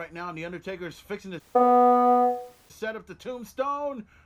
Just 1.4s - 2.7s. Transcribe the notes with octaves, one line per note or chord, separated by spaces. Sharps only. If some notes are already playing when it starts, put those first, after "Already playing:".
B3